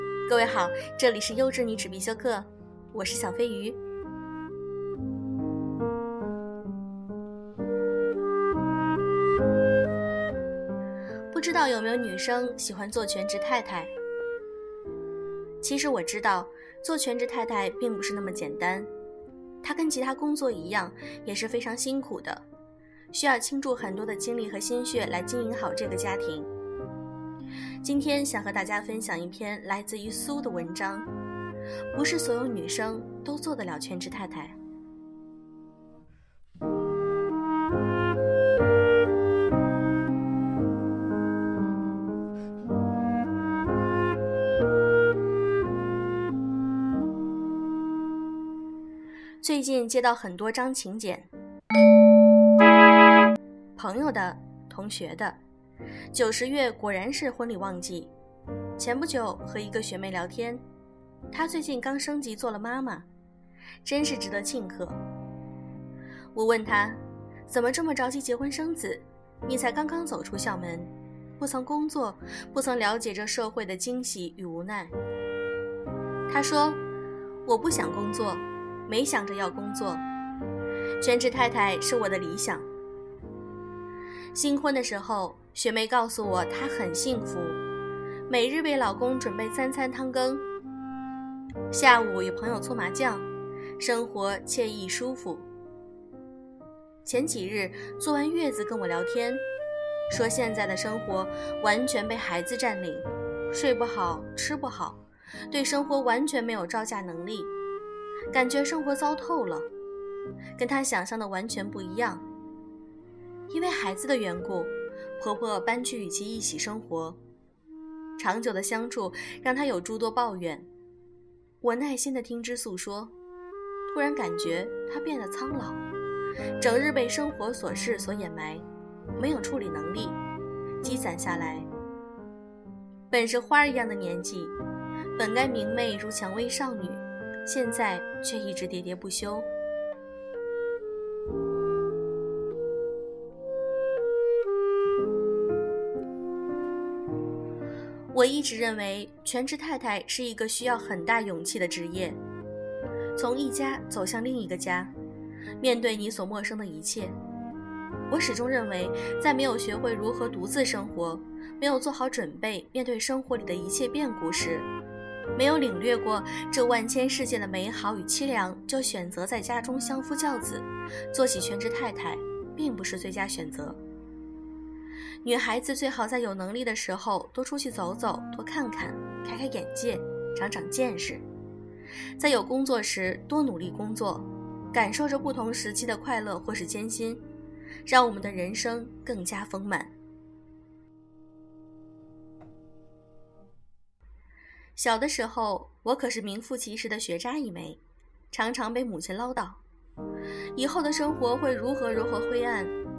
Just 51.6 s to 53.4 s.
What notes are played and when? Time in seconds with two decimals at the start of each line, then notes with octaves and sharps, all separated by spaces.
51.70 A3 D5
52.59 E4 G#4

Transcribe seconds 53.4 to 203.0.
朋友的、同学的。九十月果然是婚礼旺季。前不久和一个学妹聊天，她最近刚升级做了妈妈，真是值得庆贺。我问她，怎么这么着急结婚生子？你才刚刚走出校门，不曾工作，不曾了解这社会的惊喜与无奈。她说，我不想工作，没想着要工作。全职太太是我的理想。新婚的时候，学妹告诉我她很幸福，每日为老公准备三餐汤羹，下午与朋友搓麻将，生活惬意舒服。前几日坐完月子跟我聊天，说现在的生活完全被孩子占领，睡不好，吃不好，对生活完全没有招架能力，感觉生活糟透了。跟她想象的完全不一样。因为孩子的缘故，婆婆搬去与其一起生活，长久的相处让她有诸多抱怨。我耐心的听之诉说，突然感觉她变得苍老，整日被生活琐事所掩埋，没有处理能力，积攒下来。本是花儿一样的年纪，本该明媚如蔷薇少女，现在却一直喋喋不休。我一直认为全职太太是一个需要很大勇气的职业，从一家走向另一个家，面对你所陌生的一切。我始终认为，在没有学会如何独自生活，没有做好准备面对生活里的一切变故时，没有领略过这万千世界的美好与凄凉，就选择在家中相夫教子，做起全职太太，并不是最佳选择。女孩子最好在有能力的时候多出去走走，多看看，开开眼界，长长见识；在有工作时多努力工作，感受着不同时期的快乐或是艰辛，让我们的人生更加丰满。小的时候，我可是名副其实的学渣一枚，常常被母亲唠叨，以后的生活会如何如何灰暗，